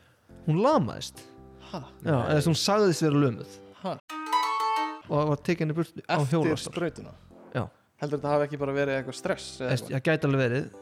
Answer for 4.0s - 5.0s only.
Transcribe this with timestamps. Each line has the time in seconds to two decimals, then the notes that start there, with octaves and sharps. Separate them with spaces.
4.10 D#4
4.26 A4
4.33 B5
4.43 A4 C#6
4.60 A4
4.76 D#4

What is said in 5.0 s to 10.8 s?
og var tekinni burt á Eftir hjólastól sprautuna? Já. Heldur þetta hafi ekki bara verið eitthvað stress? eða eitthvað? Það gæti alveg verið